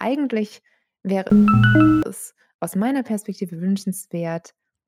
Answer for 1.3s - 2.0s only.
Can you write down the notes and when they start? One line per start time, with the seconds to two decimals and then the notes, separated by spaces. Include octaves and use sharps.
1.31 G#3
1.48 E6
1.54 A#2
1.64 F#6
1.75 D#4
1.80 E6